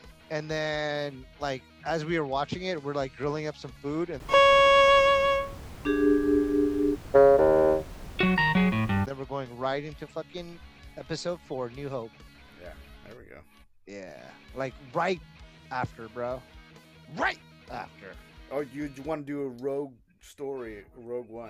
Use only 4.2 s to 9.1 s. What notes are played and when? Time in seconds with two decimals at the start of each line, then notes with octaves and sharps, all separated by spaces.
4.30 C#5
5.85 D4 G4 G#4
7.14 C#3
7.38 D#2
8.20 F#3 F#4
8.38 D#3 A#5
8.55 F#3 G#4
8.72 A2
8.89 G2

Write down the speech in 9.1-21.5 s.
then we're going right into fucking episode four, New Hope. Yeah, there we go. Yeah, like right after, bro. Right after. Oh, you want to do a rogue story, Rogue One?